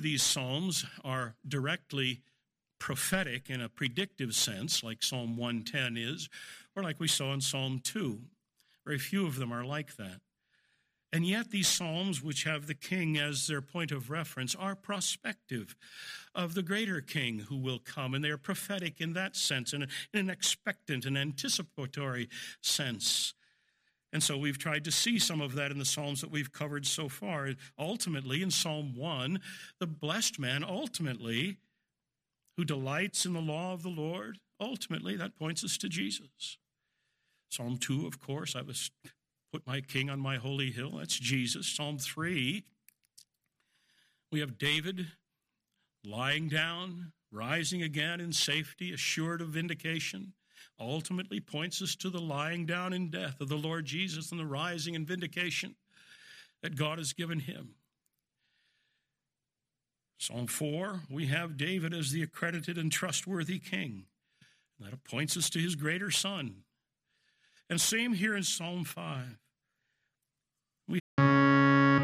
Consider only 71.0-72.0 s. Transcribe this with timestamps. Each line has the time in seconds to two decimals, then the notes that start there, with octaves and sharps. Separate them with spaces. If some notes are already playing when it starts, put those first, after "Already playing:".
71.18 C#3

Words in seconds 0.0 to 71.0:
these Psalms are directly prophetic in a predictive sense, like Psalm 110 is, or like we saw in Psalm 2. Very few of them are like that. And yet, these Psalms, which have the king as their point of reference, are prospective of the greater king who will come. And they are prophetic in that sense, in, an expectant and anticipatory sense. And so we've tried to see some of that in the Psalms that we've covered so far. Ultimately, in Psalm 1, the blessed man, ultimately, who delights in the law of the Lord, ultimately, that points us to Jesus. Psalm 2, of course, I was Put my king on my holy hill. That's Jesus. Psalm 3. We have David lying down, rising again in safety, assured of vindication. Ultimately points us to the lying down in death of the Lord Jesus and the rising and vindication that God has given him. Psalm 4, we have David as the accredited and trustworthy king. And that points us to his greater son, and same here in Psalm 5. We